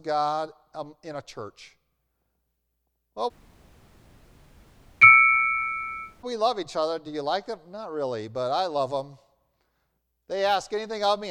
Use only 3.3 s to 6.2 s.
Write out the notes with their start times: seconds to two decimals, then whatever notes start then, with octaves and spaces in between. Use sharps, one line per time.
5.01 E6 C#7 D7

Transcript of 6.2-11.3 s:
we love each other. Do you like them? Not really, but I love them. They ask anything of me,